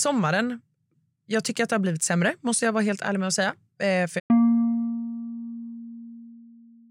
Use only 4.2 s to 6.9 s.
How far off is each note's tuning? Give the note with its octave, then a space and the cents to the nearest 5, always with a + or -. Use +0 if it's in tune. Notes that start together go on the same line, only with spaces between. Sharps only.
A#3 -5